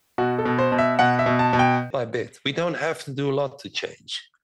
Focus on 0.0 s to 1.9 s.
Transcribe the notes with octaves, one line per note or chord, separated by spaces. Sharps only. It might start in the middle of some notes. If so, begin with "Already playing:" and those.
B2 F#4
A4
B2
C5
B2
E5
B2 F#5
E5
B2
A5
B2
G5